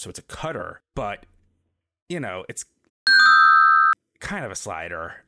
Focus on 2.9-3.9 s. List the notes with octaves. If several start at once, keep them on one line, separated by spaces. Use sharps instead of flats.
G6
F#6
D#6
E6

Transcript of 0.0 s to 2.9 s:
So it's a cutter, but you know, it's